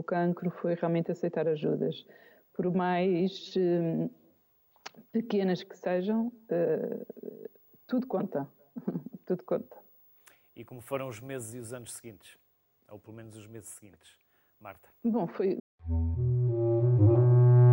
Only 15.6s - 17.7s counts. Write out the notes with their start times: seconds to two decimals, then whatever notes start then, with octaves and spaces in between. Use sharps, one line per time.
15.82 E2
16.15 B2
16.48 A#2
16.81 B2
16.98 G#2
17.07 A#2
17.15 B2